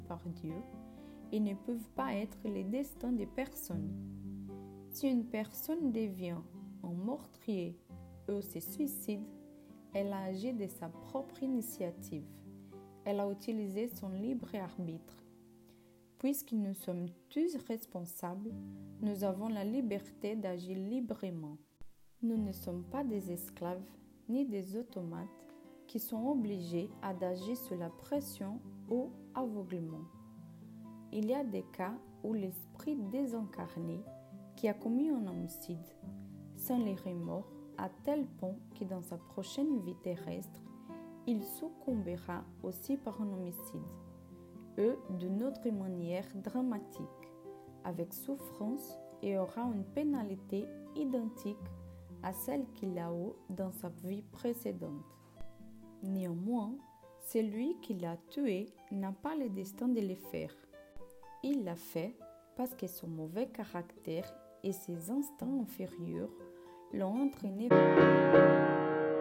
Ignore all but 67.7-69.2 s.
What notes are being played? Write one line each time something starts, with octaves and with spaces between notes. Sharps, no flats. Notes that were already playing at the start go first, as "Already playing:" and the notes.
Already playing: D#3 F#3 C#4
D#3 F#3 C#4
D#3 F#3 C#4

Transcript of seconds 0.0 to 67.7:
par Dieu et ne peuvent pas être les destins des personnes. Si une personne devient un meurtrier ou se suicide, elle a agi de sa propre initiative. Elle a utilisé son libre arbitre. Puisque nous sommes tous responsables, nous avons la liberté d'agir librement. Nous ne sommes pas des esclaves ni des automates qui sont obligés à d'agir sous la pression ou aveuglement. Il y a des cas où l'esprit désincarné qui a commis un homicide sans les remords à tel point que dans sa prochaine vie terrestre, il succombera aussi par un homicide, eux d'une autre manière dramatique, avec souffrance et aura une pénalité identique à celle qu'il a eue dans sa vie précédente. Néanmoins, celui qui l'a tué n'a pas le destin de le faire. Il l'a fait parce que son mauvais caractère et ses instincts inférieurs l'ont entraîné